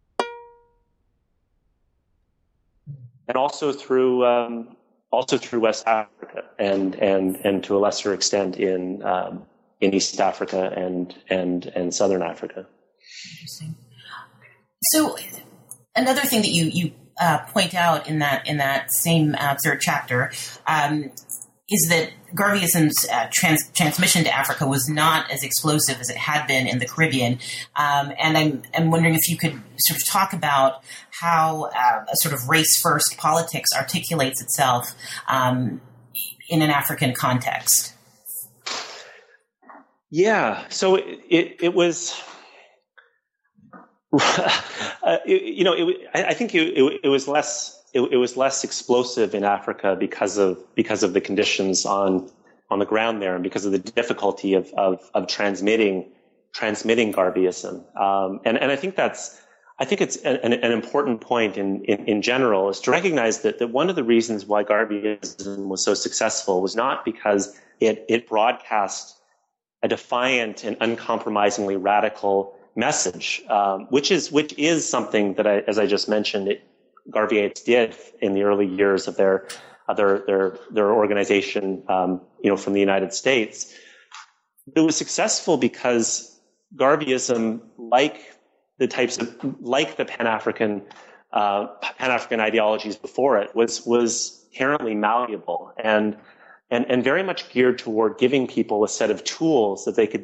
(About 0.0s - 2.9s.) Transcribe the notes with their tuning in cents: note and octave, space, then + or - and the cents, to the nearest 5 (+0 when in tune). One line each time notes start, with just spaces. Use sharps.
A#4 +30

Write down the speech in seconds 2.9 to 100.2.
and also through um, also through West Africa and and and to a lesser extent in um, in East Africa and and and Southern Africa. Interesting. So another thing that you you uh, point out in that in that same uh, third chapter um, is that Garveyism's uh, trans- transmission to Africa was not as explosive as it had been in the Caribbean. Um, and I'm, I'm wondering if you could sort of talk about how uh, a sort of race first politics articulates itself um, in an African context. Yeah, so it, it, it was. Uh, it, you know, I, I think it, was less it, it, was less explosive in Africa because of because of the conditions on on the ground there and because of the difficulty of of, of transmitting transmitting Garveyism. Um, and and I think that's I think it's an, an important point in, in, in general is to recognize that, that one of the reasons why Garveyism was so successful was not because it, it broadcast a defiant and uncompromisingly radical message, um, which is which is something that I, as I just mentioned, it, did in the early years of their of their their their organization, um, you know, from the United States. It was successful because Garveyism, like the types of like the Pan African uh, Pan African ideologies before it, was was inherently malleable and and and very much geared toward giving people a set of tools that they could